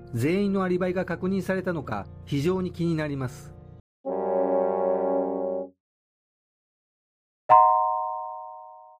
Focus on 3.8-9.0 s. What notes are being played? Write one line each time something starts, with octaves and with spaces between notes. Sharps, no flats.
F#2 G3 C#4
D#5 F#5 A#5 C6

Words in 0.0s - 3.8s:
全員のアリバイが確認されたのか非常に気になります。